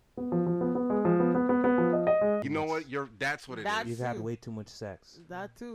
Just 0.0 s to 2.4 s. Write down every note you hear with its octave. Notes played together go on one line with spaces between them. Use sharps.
B3
F3
F3
B3
B3
G#3
F3
B3
B3
B3
B3
F3
D#5
D#5
G#3